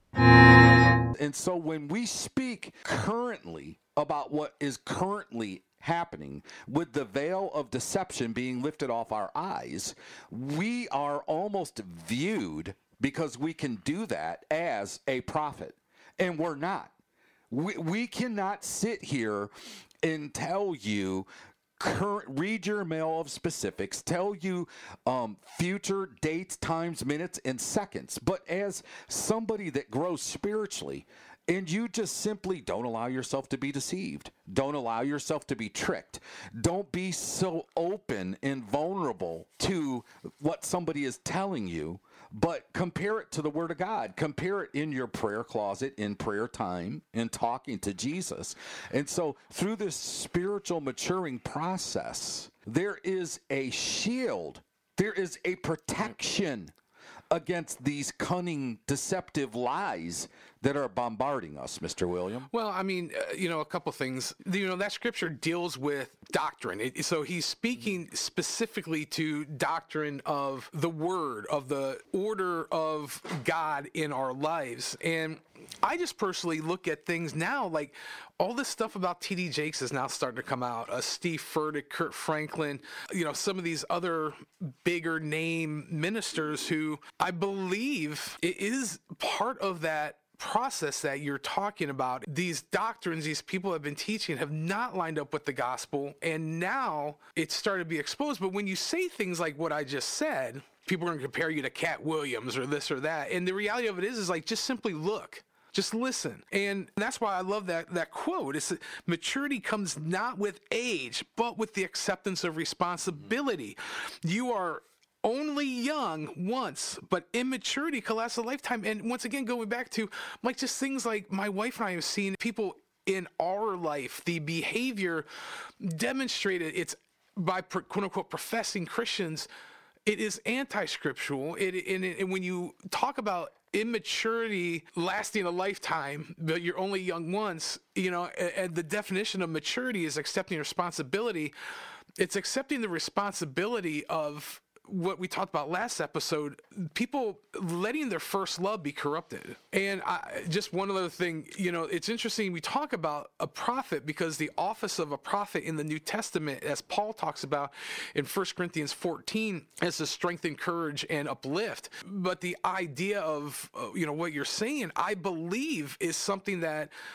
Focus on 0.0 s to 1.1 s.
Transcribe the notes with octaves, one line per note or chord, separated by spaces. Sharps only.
E2 A#2 C4 G#5 A#6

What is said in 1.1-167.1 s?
And so when we speak currently, about what is currently happening with the veil of deception being lifted off our eyes, we are almost viewed because we can do that as a prophet. And we're not. We, we cannot sit here and tell you current read your mail of specifics tell you um, future dates times minutes and seconds but as somebody that grows spiritually and you just simply don't allow yourself to be deceived. Don't allow yourself to be tricked. Don't be so open and vulnerable to what somebody is telling you, but compare it to the Word of God. Compare it in your prayer closet, in prayer time, in talking to Jesus. And so, through this spiritual maturing process, there is a shield, there is a protection against these cunning, deceptive lies that are bombarding us, Mr. William? Well, I mean, uh, you know, a couple things. You know, that scripture deals with doctrine. It, so he's speaking specifically to doctrine of the word, of the order of God in our lives. And I just personally look at things now like all this stuff about TD Jakes is now starting to come out. Uh, Steve Furtick, Kirk Franklin, you know, some of these other bigger name ministers who I believe it is part of that process that you're talking about, these doctrines these people have been teaching have not lined up with the gospel, and now it's started to be exposed. But when you say things like what I just said, people are going to compare you to Katt Williams or this or that. And the reality of it is, is like just simply look. Just listen. And that's why I love that, that quote. It's maturity comes not with age, but with the acceptance of responsibility. You are only young once, but immaturity can last a lifetime. And once again, going back to like just things like my wife and I have seen people in our life, the behavior demonstrated it's by quote unquote professing Christians. It is anti-scriptural. It, and, and when you talk about immaturity lasting a lifetime, but you're only young once, you know, and the definition of maturity is accepting responsibility. It's accepting the responsibility of what we talked about last episode, people letting their first love be corrupted. And I, just one other thing, you know, it's interesting we talk about a prophet because the office of a prophet in the New Testament, as Paul talks about in 1 Corinthians 14, is to strengthen, courage, and uplift. But the idea of, uh, you know, what you're saying, I believe is something that